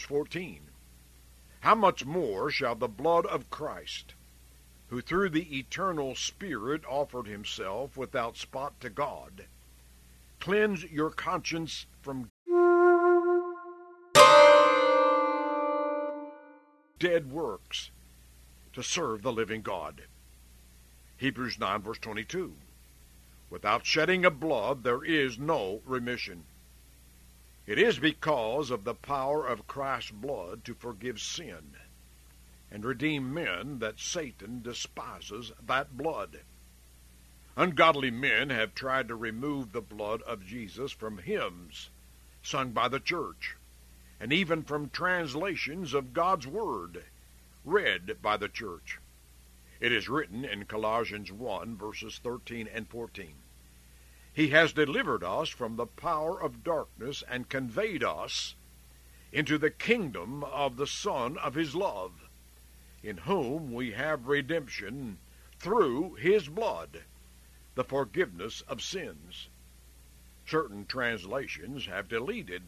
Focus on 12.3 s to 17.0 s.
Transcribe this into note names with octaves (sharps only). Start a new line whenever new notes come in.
F4
D4 D#4 B4 C5